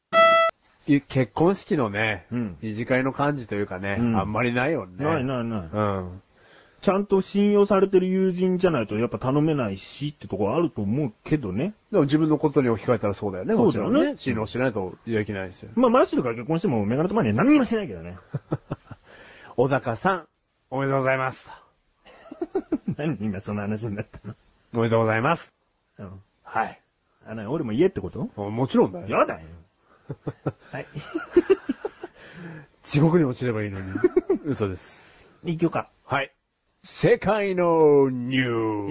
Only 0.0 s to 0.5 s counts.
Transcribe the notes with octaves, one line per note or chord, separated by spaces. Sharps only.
E5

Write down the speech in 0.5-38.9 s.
い結婚式のね、うん二次会の感じというかね、うんあんまりないよね。ないないない。うん。ちゃんと信用されてる友人じゃないとやっぱ頼めないしってとこあると思うけどね。でも自分のことに置き換えたらそうだよね。そうだよね信用しないとできないですよ。まあ、マッシュルが結婚してもメガネとマニア何にもしないけどね。小高さん、おめでとうございます。何今その話になったの？おめでとうございます。うん。はい。あ、なに俺も言えってこと？もちろんだよ。やだよ。はい。地獄に落ちればいいのに。嘘です。行くか。はい。世界のニュー。